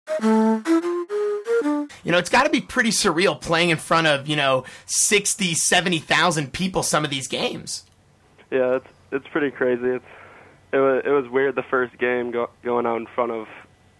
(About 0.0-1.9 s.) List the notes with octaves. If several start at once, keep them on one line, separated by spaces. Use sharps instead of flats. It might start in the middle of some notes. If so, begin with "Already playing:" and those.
D#5
A3
E4
F4
G#4
A#4
D4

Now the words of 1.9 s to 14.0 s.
You know, it's got to be pretty surreal playing in front of, you know, 60, 70,000 people some of these games. Yeah, it's it's pretty crazy. It's it was it was weird the first game go, going out in front of